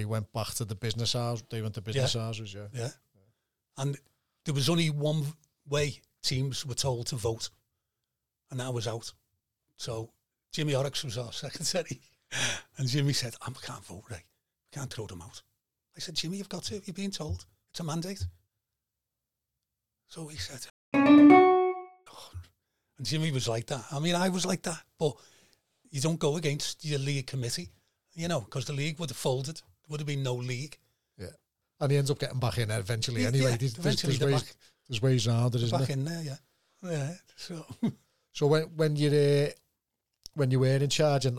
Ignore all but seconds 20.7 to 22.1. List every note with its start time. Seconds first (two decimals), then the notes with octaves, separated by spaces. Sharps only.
20.94 C#4
21.06 D4
21.18 D4
21.30 F#4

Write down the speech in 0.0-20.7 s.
went back to the business hours? They went to business Yeah. houses, yeah. Yeah. And there was only one way teams were told to vote, and that was out. So Jimmy Horrocks was our secretary, and Jimmy said, I can't vote, Ray. We can't throw them out. I said, Jimmy, you've got to. You're being told. It's a mandate. So he said,